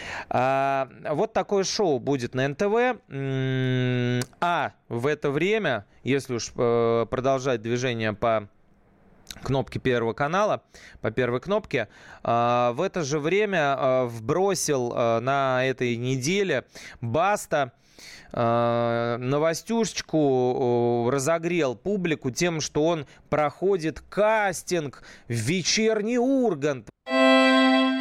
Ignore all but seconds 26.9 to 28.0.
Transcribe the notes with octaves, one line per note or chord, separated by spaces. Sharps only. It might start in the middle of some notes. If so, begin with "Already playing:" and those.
C4 E5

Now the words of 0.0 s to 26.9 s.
А, вот такое шоу будет на НТВ. А в это время, если уж э, продолжать движение по кнопки Первого канала, по первой кнопке. А, в это же время а, вбросил а, на этой неделе Баста новостюшечку, разогрел публику тем, что он проходит кастинг в вечерний Ургант.